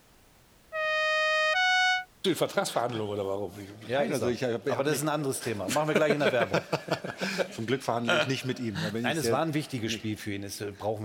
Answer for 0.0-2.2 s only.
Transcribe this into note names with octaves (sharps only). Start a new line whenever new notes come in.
D#5
F#5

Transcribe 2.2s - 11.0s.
du in Vertragsverhandlungen oder warum? Ja, Nein, also ich hab- aber das ist ein anderes Thema. Machen wir gleich in der Werbung. Zum Glück verhandle ich nicht mit ihm. Da bin Nein, ich es sehr- war ein wichtiges Spiel für ihn. Das äh, brauchen